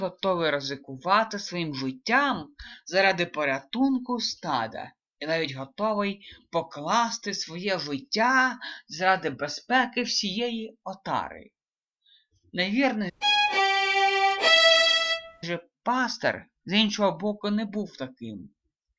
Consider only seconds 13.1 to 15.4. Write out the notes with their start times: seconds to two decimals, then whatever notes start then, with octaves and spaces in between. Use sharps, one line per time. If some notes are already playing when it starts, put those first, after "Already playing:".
13.22 G#5
13.52 G4
14.42 E5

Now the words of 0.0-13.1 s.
готовий ризикувати своїм життям заради порятунку стада і навіть готовий покласти своє життя заради безпеки всієї отари. Невірний